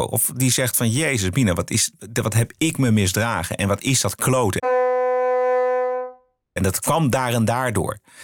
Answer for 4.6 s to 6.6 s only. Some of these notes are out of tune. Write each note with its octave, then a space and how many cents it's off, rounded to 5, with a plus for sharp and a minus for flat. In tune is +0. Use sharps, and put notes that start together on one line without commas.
B3 +35